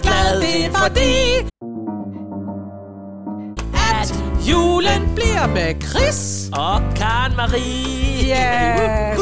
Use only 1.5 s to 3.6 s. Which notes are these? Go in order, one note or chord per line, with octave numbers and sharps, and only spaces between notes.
A#2
A2
G#2
G2
G#2
G2
G2
G#2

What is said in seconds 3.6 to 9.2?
at julen bliver med Chris. Og Karen Marie. Ja,